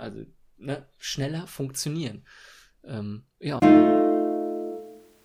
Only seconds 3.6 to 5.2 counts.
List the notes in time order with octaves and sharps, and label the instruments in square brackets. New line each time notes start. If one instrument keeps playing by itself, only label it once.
[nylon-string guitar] A3 D#4 F4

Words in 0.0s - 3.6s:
also ne, schneller funktionieren. Ähm, ja,